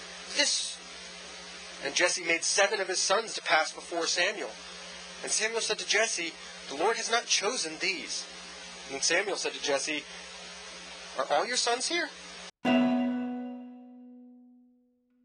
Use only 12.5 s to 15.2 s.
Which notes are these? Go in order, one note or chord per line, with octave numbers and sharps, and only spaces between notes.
B3 C#5 E5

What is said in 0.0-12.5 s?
this. And Jesse made seven of his sons to pass before Samuel. And Samuel said to Jesse, The Lord has not chosen these. And Samuel said to Jesse, Are all your sons here?